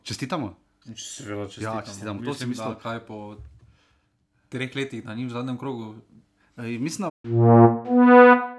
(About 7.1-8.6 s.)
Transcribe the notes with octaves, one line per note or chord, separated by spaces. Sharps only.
A#2
B3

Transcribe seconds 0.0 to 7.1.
čestitamo. Seveda, čestitamo. Ja, čestitamo. To si Mislim, mislil. da kaj po treh letih, da ni v zadnjem krogu. Ej, Mislim,